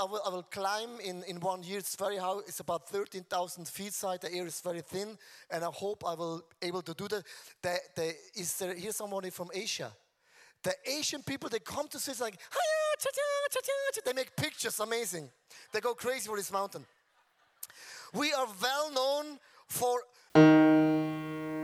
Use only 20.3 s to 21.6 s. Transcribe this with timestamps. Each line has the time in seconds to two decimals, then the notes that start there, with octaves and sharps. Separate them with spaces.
20.35 D#3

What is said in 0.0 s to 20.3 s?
will, I will, climb in, in one year. It's very high. It's about 13,000 feet high. The air is very thin, and I hope I will able to do that. The, the, is there here somebody from Asia? The Asian people they come to Switzerland like they make pictures. Amazing. They go crazy for this mountain. We are well known for